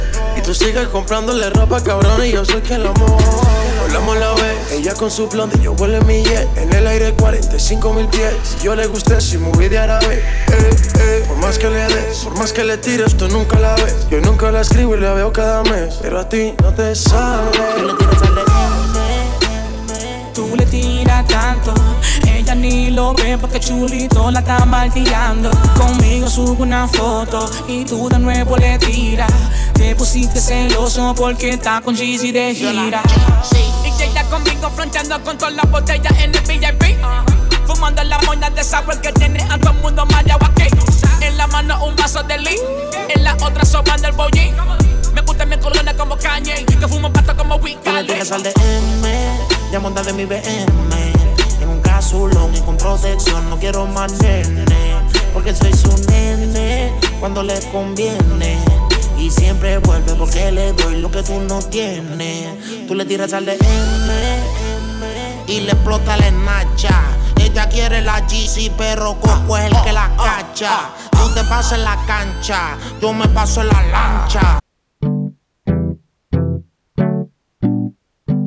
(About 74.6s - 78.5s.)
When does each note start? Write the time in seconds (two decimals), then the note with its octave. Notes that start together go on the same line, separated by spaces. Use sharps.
75.02 D3 G3 B3
75.67 E2 C#3 E3 G3
76.33 F2 C3 E3
76.98 D3 F#3 A3
77.62 A#2 G3 B3 D4
78.28 D3 G3 B3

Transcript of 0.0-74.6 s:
Y tú sigues comprándole ropa, cabrón, y yo soy quien la amo. Volamos la vez, ella con su blonde, yo vuelo mi jet. En el aire 45 mil pies. Si yo le gusté, si movie de árabe. Eh, eh. Por más que le des, por más que le tires, tú nunca la ves. Yo nunca la escribo y la veo cada mes. Pero a ti no te sale. Tú le tiras tanto, ella ni lo ve porque chulito la está martillando. Conmigo subo una foto y tú de nuevo le tiras. Te pusiste celoso porque está con Jeezy de gira. Y ella conmigo fronteando con todas las botellas en el VIP. Fumando la moña de sour que tiene a todo el mundo mareado aquí. En la mano un vaso de lee, en la otra sobando el bollín. Me gusta mi corona como Kanye, que fumo pasto como Tú le tiras al DM, ya monta de mi BM. En un casulón y con protección. No quiero más porque soy su nene cuando le conviene. Y siempre vuelve porque le doy lo que tú no tienes. Tú le tiras al DM y le explota la esnacha. Ella quiere la GC, pero Coco es el que la cacha. Tú te pasas en la cancha, yo me paso en la lancha.